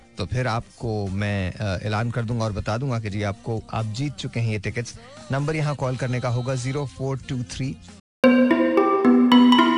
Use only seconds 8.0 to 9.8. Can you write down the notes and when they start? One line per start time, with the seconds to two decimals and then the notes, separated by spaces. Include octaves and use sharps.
8.24 B3 C5
8.51 E4
8.77 G4
9.05 B3
9.32 B3 B5
9.52 B5
9.59 E4 C6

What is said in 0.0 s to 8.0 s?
तो फिर आपको मैं ऐलान कर दूँगा और बता दूँगा कि जी आपको, आप जीत चुके हैं ये टिकट्स नंबर यहाँ कॉल करने का होगा zero four two three